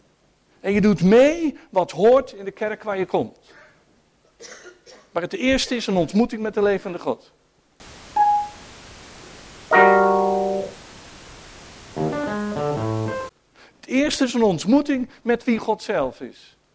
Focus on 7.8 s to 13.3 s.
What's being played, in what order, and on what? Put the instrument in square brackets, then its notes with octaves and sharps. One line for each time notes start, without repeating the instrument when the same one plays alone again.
[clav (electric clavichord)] G#5
G3 F#4 A#4 D#5
D#2
D4
G#3
D3
A2
C5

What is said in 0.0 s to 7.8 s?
En je doet mee wat hoort in de kerk waar je komt. Maar het eerste is een ontmoeting met de levende God.